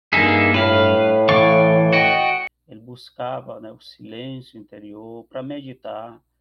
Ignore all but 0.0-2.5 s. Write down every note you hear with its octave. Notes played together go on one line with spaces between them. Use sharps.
G2 A#3 D#4 G#4 E5
A2 B4 F5
E3 D5 F5 C#6
F#4 D#5 G5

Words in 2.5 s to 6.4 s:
ele buscava né, o silêncio interior para meditar,